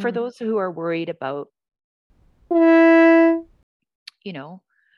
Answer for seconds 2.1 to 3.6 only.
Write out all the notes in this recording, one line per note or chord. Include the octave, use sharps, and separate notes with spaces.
E4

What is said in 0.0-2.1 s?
for those who are worried about,